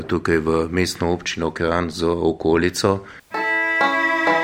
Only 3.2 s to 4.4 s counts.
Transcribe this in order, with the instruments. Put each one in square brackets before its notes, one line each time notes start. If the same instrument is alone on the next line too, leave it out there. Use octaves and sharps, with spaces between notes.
[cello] E4 [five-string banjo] A4
[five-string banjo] C#4
E3